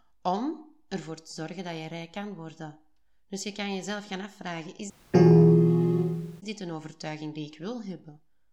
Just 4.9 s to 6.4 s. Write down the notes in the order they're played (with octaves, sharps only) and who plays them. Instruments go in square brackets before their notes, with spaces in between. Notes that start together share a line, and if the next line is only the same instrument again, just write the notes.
[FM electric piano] B2 E3 F#3 F4 F#4 G#4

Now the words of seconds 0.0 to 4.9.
om ervoor te zorgen dat je rijk kan worden. Dus je kan jezelf gaan afvragen, is